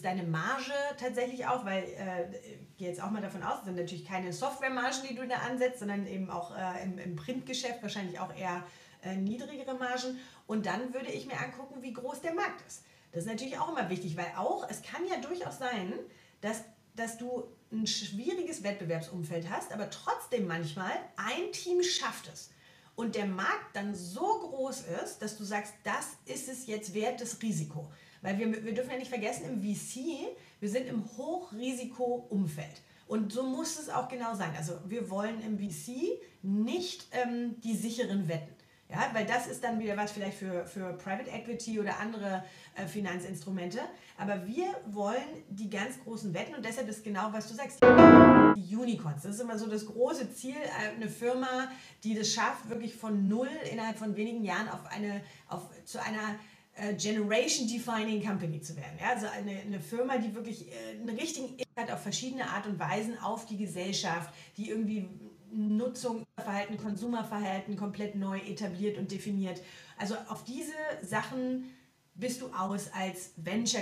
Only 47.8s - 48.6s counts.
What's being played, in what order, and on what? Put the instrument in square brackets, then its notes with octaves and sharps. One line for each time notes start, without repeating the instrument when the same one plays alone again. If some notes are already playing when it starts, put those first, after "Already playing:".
[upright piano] G#1 [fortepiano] B3
[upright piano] F#2 D#3 G#3 [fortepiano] E4
[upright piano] G#1 [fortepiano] E4
[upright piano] D#3 G#3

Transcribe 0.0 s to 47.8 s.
deine Marge tatsächlich auch? Weil äh, ich gehe jetzt auch mal davon aus, es sind natürlich keine Softwaremargen, die du da ansetzt, sondern eben auch äh, im, im Printgeschäft wahrscheinlich auch eher äh, niedrigere Margen. Und dann würde ich mir angucken, wie groß der Markt ist. Das ist natürlich auch immer wichtig, weil auch, es kann ja durchaus sein, dass, dass du ein schwieriges Wettbewerbsumfeld hast, aber trotzdem manchmal ein Team schafft es. Und der Markt dann so groß ist, dass du sagst, das ist es jetzt wert, das Risiko. Weil wir, wir dürfen ja nicht vergessen, im VC, wir sind im Hochrisiko-Umfeld. Und so muss es auch genau sein. Also wir wollen im VC nicht ähm, die sicheren Wetten. Ja, weil das ist dann wieder was vielleicht für, für Private Equity oder andere äh, Finanzinstrumente. Aber wir wollen die ganz großen Wetten und deshalb ist genau, was du sagst,